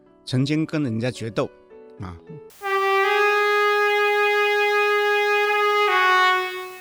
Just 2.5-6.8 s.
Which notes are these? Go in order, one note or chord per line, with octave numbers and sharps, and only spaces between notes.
G4
G#4
G#4
F#4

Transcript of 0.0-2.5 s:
曾经跟人家决斗啊，